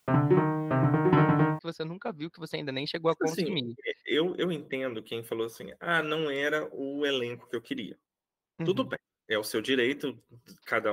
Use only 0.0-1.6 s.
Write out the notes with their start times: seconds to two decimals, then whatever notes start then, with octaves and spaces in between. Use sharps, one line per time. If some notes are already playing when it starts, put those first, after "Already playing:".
0.08 C3
0.14 D3
0.30 F#3
0.37 D#3
0.71 C3
0.83 D3
0.94 D#3
1.05 F#3
1.13 D3
1.17 D#3
1.29 D3
1.39 D#3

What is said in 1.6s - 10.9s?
que você nunca viu, que você ainda nem chegou a assim, consumir. Assim, eu, eu entendo quem falou assim, ah, não era o elenco que eu queria. Uhum. Tudo bem. É o seu direito, cada